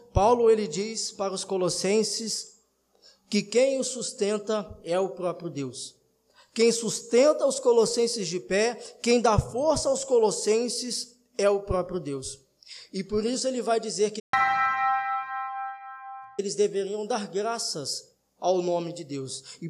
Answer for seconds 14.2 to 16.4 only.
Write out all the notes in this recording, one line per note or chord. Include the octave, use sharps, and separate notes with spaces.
G5 C6 E6 A#6 B6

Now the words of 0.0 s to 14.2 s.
Paulo ele diz para os colossenses que quem o sustenta é o próprio Deus. Quem sustenta os colossenses de pé, quem dá força aos colossenses é o próprio Deus. E por isso ele vai dizer que